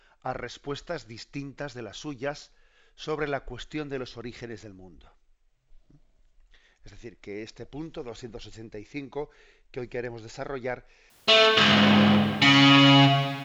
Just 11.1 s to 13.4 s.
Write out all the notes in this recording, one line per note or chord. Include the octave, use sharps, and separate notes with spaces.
A3
D2 G#2
C#3